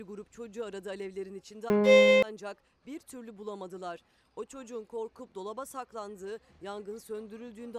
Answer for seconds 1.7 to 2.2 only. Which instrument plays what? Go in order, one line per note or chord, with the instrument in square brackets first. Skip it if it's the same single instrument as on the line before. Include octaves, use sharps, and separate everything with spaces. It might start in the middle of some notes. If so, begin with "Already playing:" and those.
Already playing: [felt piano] G#3
[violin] C5